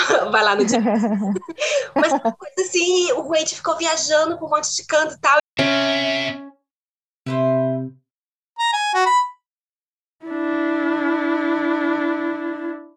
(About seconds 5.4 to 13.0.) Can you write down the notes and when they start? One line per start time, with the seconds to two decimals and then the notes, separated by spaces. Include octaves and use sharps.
5.59 C3 C#4 E5
7.26 C3 E4 B4 C5
8.59 A#5
8.73 G#5
8.95 F#4
9.06 B5
10.25 D4 E4